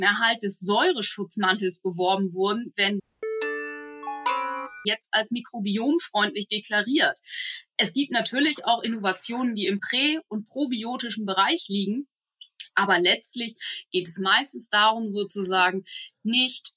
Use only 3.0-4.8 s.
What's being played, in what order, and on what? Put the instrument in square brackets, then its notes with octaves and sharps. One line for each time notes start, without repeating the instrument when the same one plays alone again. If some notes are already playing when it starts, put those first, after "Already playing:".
[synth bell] A4
[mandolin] D4
[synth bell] G#5 C#6
[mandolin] C4 C#4 B5 [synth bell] D#6 F#6 D7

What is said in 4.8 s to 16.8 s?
jetzt als mikrobiomfreundlich deklariert. Es gibt natürlich auch Innovationen, die im prä- und probiotischen Bereich liegen. Aber letztlich geht es meistens darum, sozusagen nicht